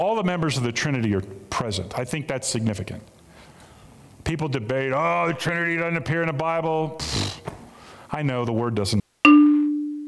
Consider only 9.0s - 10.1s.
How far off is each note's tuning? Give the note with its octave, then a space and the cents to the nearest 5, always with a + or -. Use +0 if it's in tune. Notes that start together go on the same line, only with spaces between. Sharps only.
D4 +15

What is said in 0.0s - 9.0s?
all the members of the Trinity are present. I think that's significant. People debate, oh, the Trinity doesn't appear in the Bible. I know the word doesn't